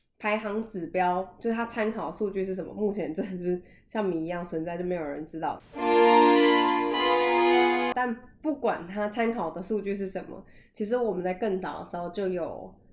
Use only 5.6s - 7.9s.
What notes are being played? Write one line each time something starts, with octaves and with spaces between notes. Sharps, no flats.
A#3 D4 F4
A#5
B5
B3 F4 G#4 B5
A#5
F#5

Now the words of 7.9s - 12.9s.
但不管它参考的数据是什么，其实我们在更早的时候就有